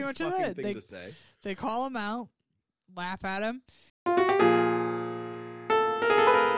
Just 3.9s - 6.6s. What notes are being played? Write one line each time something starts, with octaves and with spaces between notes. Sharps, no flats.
F4
F#4
G4
A#2 F3 G#4
A4
A#4
G#4
A4
B4
A#4